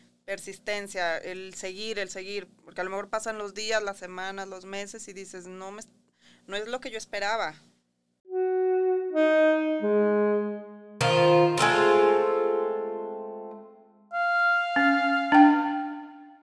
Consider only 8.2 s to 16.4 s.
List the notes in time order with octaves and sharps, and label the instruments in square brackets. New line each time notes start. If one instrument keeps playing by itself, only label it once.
[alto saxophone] F#4
D#4
G#3
[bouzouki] D#3 F3 F4 C5
G#3 A3 C4 F4
[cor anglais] F5
[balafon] C#4
D4 G5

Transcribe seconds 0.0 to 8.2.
Persistencia, el seguir, el seguir, porque a lo mejor pasan los días, las semanas, los meses y dices, no me no es lo que yo esperaba.